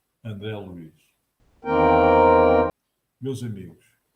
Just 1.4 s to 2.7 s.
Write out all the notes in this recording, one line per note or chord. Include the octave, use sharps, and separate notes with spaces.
E2 D#3 A#3 C4 A#4 G5